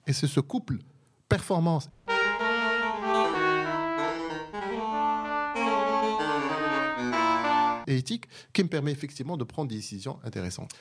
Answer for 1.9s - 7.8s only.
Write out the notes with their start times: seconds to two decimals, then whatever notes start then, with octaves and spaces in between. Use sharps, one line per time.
2.08 G3 A#4
2.23 G#3
2.39 A3 A#4
2.49 A#3
2.61 A3
2.71 A#3
2.81 A3
2.93 G#3
3.02 A3 G4
3.13 A3
3.24 E3
3.33 D#3 F#4
3.65 E4
3.97 D3
4.02 D#3
4.07 E3
4.18 E3
4.29 D#3
4.53 G#3
4.61 G3
4.70 A#3
4.76 A3
4.92 D4
5.23 D4
5.55 A#3 C#4
5.65 A3
5.75 G#3
5.86 A3
6.02 A3
6.17 D#3 D4
6.29 D3
6.38 C#3
6.49 D#3 D#4
6.59 D3
6.70 C#3
6.96 B2
7.12 A#2 E4
7.43 D4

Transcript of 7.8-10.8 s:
et éthique qui me permet effectivement de prendre des décisions intéressantes.